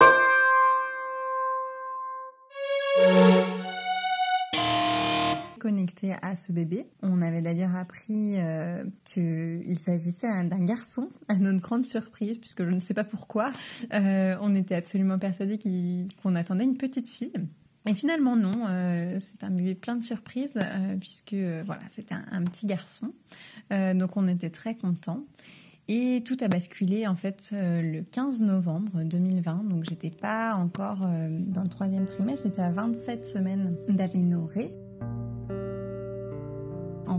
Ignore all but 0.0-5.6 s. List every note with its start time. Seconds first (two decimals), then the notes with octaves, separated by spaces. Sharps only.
0.01 C5 D6
2.48 C#5
2.91 F#3 A4 A#4 C#5
3.53 F#5
4.54 D#3 F4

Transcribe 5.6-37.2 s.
connecté à ce bébé. On avait d'ailleurs appris qu'il s'agissait d'un garçon, à notre grande surprise, puisque je ne sais pas pourquoi. On était absolument persuadés qu'on attendait une petite fille. Et finalement non, c'est un bébé plein de surprises puisque voilà c'était un, petit garçon, donc on était très contents. Et tout a basculé en fait euh, le 15 novembre 2020, donc j'étais pas encore euh, dans le troisième trimestre, j'étais à 27 semaines d'aménorrhée. En